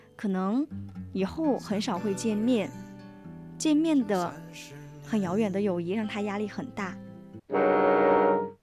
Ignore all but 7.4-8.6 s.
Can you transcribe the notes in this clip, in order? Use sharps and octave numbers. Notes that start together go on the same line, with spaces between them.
G2 C#3 F#3 D#4 A#4